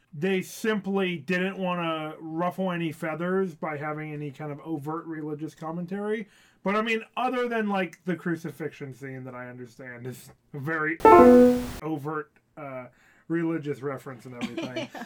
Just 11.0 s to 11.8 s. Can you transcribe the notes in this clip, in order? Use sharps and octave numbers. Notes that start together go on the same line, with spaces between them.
A4
F4
B3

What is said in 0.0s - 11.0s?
they simply didn't want to ruffle any feathers by having any kind of overt religious commentary. But I mean, other than like the crucifixion scene that I understand is a very